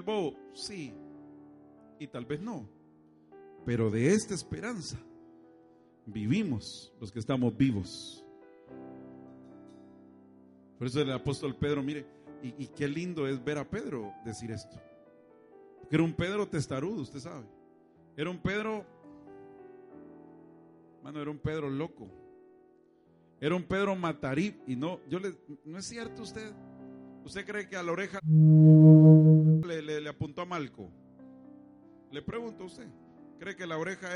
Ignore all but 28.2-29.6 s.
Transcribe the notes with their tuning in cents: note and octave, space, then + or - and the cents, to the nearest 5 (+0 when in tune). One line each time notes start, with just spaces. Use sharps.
D#3 +5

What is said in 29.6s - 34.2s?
le, le, apuntó a Malco? Le pregunto a usted. ¿Cree que la oreja